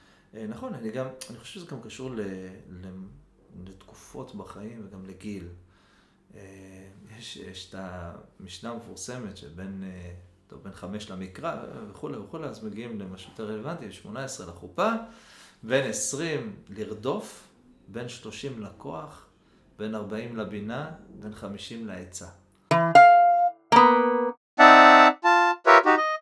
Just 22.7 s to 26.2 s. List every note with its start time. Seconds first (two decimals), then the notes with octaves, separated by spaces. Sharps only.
22.71 E3
22.95 F5
23.72 A#3 B3
24.59 C4 D#4 D5 E5 F#5 A5
25.24 F4 A5
25.66 F4 G4 A#4 B4 C#5 E5
25.85 D#4 F#4 G4
25.98 D#5